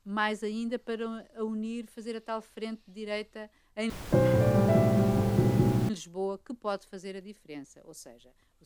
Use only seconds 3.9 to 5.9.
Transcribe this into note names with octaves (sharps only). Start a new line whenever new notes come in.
B1 C5
A2
D5
G3
E5
B1
G3
A2
B1
B1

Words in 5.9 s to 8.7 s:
Lisboa, que pode fazer a diferença. Ou seja, o